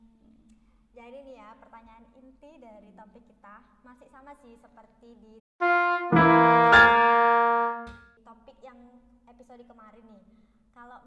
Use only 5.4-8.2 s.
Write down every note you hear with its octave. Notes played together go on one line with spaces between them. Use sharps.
F4
E3 A#3 E4
F6 G#6 A6